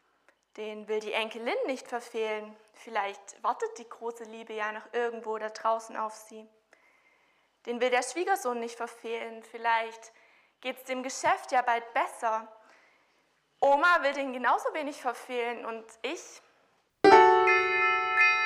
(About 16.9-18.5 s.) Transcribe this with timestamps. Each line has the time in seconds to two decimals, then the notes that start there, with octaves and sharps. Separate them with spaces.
17.04 G4
17.11 F#4 A4 E6
17.47 A6 C7 D#7
17.82 E6
18.17 A6 C7 D#7